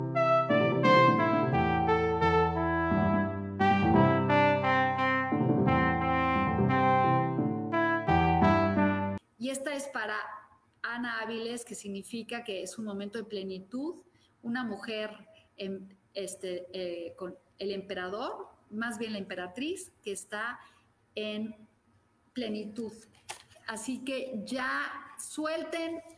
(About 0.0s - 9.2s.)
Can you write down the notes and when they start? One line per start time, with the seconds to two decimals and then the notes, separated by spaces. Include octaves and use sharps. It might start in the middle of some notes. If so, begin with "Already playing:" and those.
Already playing: C3 E3
0.15 E5
0.49 A2 D3 D5
0.60 C3 E3
0.72 C3 E3
0.84 D3 G3 C5
0.95 C3 E3
1.07 A2 D3
1.18 A2 D3 E4
1.33 D3
1.43 C3
1.52 E2 A2 G4
1.87 A4
2.21 E2 A4
2.56 E4
2.91 G2
2.97 E2
3.02 G2
3.13 G2
3.60 G2 G4
3.70 G2
3.82 E2 A2
3.94 G2 C3 E4
4.29 D4
4.63 C4
4.97 C4
5.32 A2 D3
5.40 C3 E3
5.49 A2 D3
5.58 G2 C3
5.66 E2 A2 C4
6.01 C4
6.35 G2
6.46 E2 A2
6.58 G2 C3
6.69 C4
7.04 C3 E3
7.38 A2 D3
7.73 E4
8.07 E2 G4
8.41 G2 E4
8.76 G2 D4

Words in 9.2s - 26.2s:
Y esta es para Ana Áviles, que significa que es un momento de plenitud, una mujer em, este, eh, con el emperador, más bien la emperatriz, que está en plenitud. Así que ya suelten